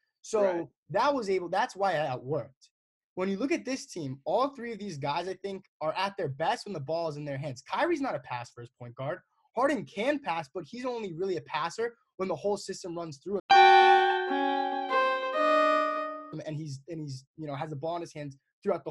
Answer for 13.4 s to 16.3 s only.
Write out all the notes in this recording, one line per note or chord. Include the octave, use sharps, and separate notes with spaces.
F#4 G5 A5
C#4
C5
D4 D#5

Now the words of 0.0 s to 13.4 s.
So right. that was able, that's why that worked. When you look at this team, all three of these guys, I think, are at their best when the ball is in their hands. Kyrie's not a pass first point guard. Harden can pass, but he's only really a passer when the whole system runs through